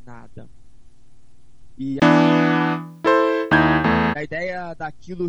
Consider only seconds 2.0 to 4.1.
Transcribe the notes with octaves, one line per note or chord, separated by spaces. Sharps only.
E3 B3 D4
E4 A4 C5
D#2 D#4 E4 G6 G#6
E2 A3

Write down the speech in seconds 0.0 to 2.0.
nada. E